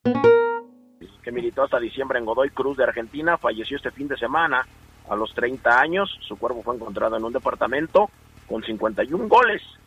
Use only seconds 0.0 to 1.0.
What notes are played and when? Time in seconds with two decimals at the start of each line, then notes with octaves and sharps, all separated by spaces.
0.05 B3
0.15 C#4
0.24 A#4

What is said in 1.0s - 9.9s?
que militó hasta diciembre en Godoy Cruz de Argentina, falleció este fin de semana a los 30 años. Su cuerpo fue encontrado en un departamento con 51 goles.